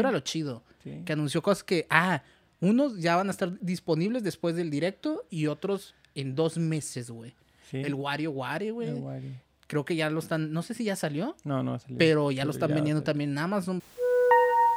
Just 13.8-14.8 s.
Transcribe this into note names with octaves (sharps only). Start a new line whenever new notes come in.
B4
A#5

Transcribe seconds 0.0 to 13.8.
era lo chido. Que anunció cosas que... Ah, unos ya van a estar disponibles después del directo y otros en dos meses, güey. Sí. El Wario Wario, El güey. Wario. Creo que ya lo están... No sé si ya salió. No, no salir. Pero ya lo están vendiendo también en Amazon.